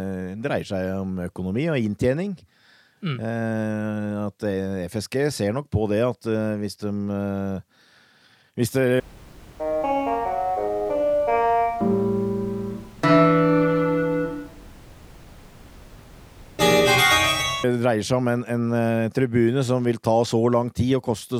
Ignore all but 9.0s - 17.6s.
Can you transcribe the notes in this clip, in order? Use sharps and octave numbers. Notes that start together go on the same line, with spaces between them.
D#3
C#4
A#3
F#3
G#2
D4
A#3
A2 G3
E3 D4
A#1 D#2 D4 D5 D#5 G#5
F#4 G4 C5 G5 G#5
F5 F#5 A#5 C#6 D#6
D#4 C#5 D#5 G5 G#5
E5 C#6
C#5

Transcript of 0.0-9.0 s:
dreier seg om økonomi og inntjening. Mm. Eh, at eh, FSG ser nok på det at eh, hvis de eh, hvis det